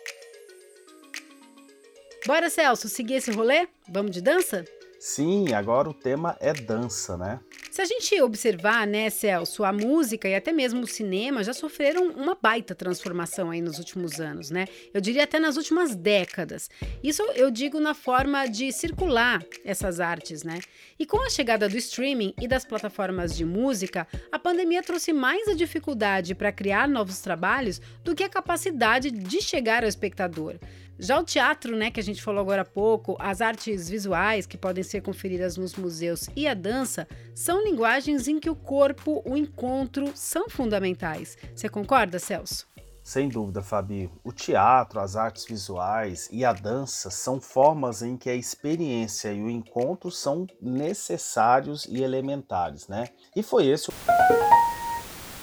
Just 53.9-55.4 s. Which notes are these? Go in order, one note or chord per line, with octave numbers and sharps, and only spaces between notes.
F5
F#5
A#4
G#5
A#5